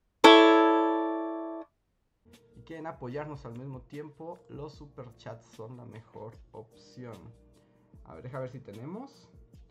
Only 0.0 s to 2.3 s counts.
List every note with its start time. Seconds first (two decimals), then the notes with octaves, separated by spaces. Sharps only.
0.24 E4 A4 C#5 D5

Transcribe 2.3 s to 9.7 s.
y quieren apoyarnos al mismo tiempo, los super chats son la mejor opción. A ver, deja ver si tenemos.